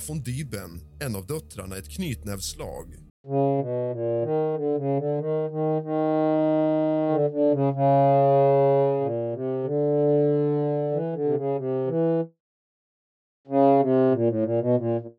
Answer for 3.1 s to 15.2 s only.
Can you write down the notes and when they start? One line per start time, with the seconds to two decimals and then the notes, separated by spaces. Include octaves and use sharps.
3.27 C#3
3.58 B2
3.90 A#2
4.22 D#3
4.54 D3
4.75 C#3
4.97 D3
5.18 D#3
5.50 D#3
5.82 D#3
7.09 D3
7.30 D3
7.52 C#3
7.73 C#3
9.00 A#2
9.33 C3
9.64 D3
10.92 E3
11.13 D3
11.24 C3
11.34 C#3
11.56 C3
11.87 E3
13.47 C#3
13.79 C3
14.12 A#2
14.27 A2
14.43 A#2
14.59 B2
14.75 A#2
15.01 A#2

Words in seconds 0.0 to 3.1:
von Dyben, en av döttrarna, ett knytnävsslag